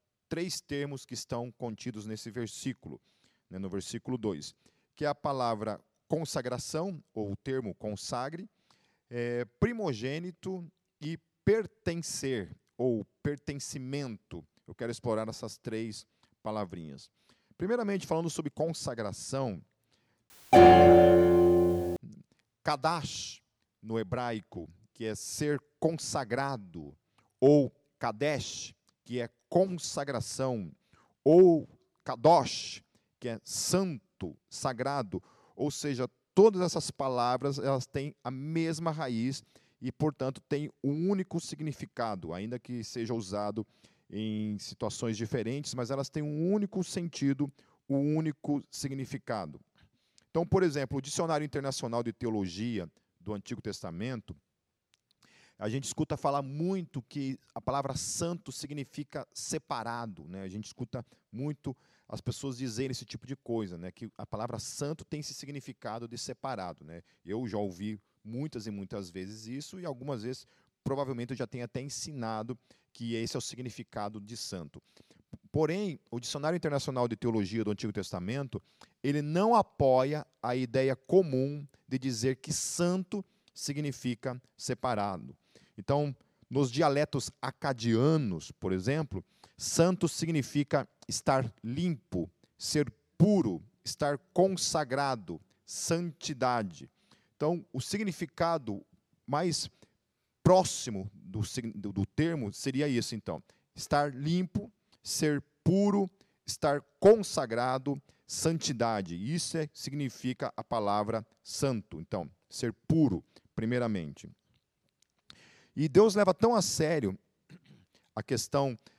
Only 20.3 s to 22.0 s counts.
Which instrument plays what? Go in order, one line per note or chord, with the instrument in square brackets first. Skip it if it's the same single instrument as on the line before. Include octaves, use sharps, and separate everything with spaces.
[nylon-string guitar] F2 F4 C#5 D5 F#5 G5